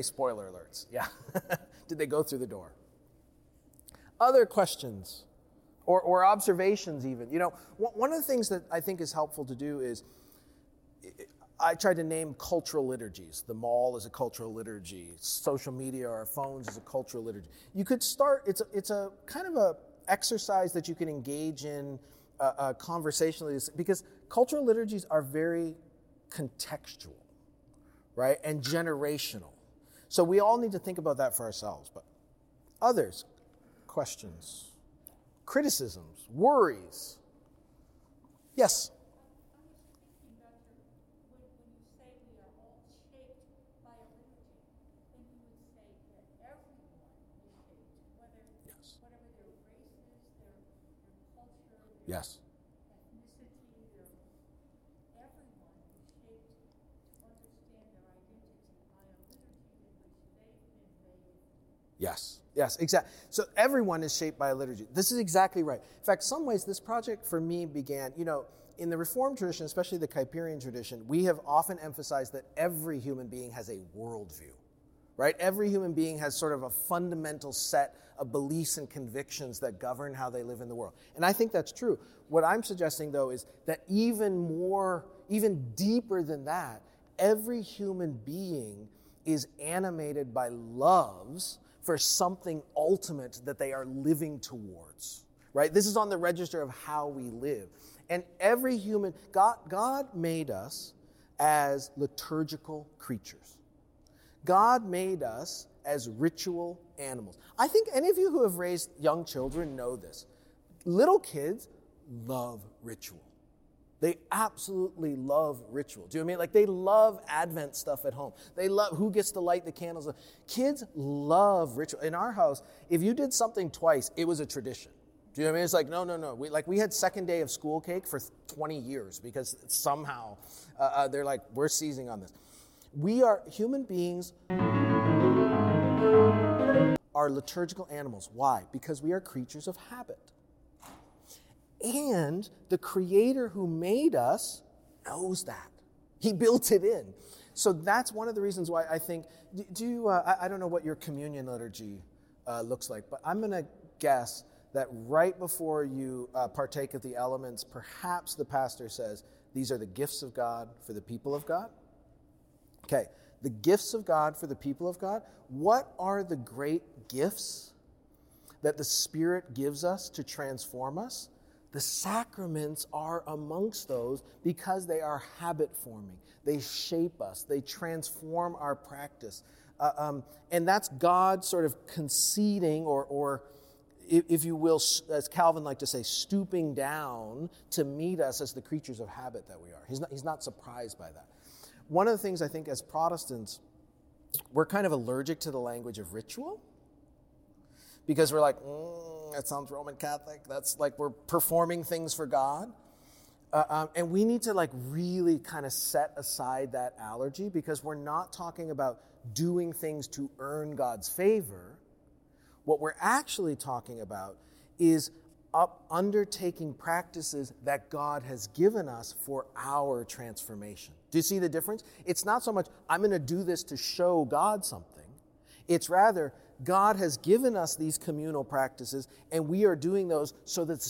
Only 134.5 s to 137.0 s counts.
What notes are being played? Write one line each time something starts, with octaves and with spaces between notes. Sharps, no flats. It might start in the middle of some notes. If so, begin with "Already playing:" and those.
Already playing: F#3
A2
C#4 D#4
A2
D#3 E4
C4 F#4
A3 G#4
G#2
D#3
C4
A3 A4
G#2
A3
D#4
C4 D#5
C#5
D#3 C5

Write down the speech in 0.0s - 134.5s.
spoiler alerts. Yeah, did they go through the door? Other questions or or observations even. You know, one of the things that I think is helpful to do is. I tried to name cultural liturgies. The mall is a cultural liturgy. Social media or phones is a cultural liturgy. You could start. It's a, it's a kind of a exercise that you can engage in uh, uh, conversationally, because cultural liturgies are very contextual, right, and generational. So we all need to think about that for ourselves. But others, questions, criticisms, worries. Yes. Yes. Yes, yes, exactly. So everyone is shaped by a liturgy. This is exactly right. In fact, some ways, this project for me began, you know, in the Reformed tradition, especially the Kuyperian tradition, we have often emphasized that every human being has a worldview right? Every human being has sort of a fundamental set of beliefs and convictions that govern how they live in the world. And I think that's true. What I'm suggesting, though, is that even more, even deeper than that, every human being is animated by loves for something ultimate that they are living towards, right? This is on the register of how we live. And every human, God, God made us as liturgical creatures. God made us as ritual animals. I think any of you who have raised young children know this. Little kids love ritual. They absolutely love ritual. Do you know I mean? Like they love Advent stuff at home. They love who gets to light the candles. Kids love ritual. In our house, if you did something twice, it was a tradition. Do you know what I mean? It's like, no, no, no. We, like we had second day of school cake for 20 years because somehow uh, uh, they're like, we're seizing on this. We are, human beings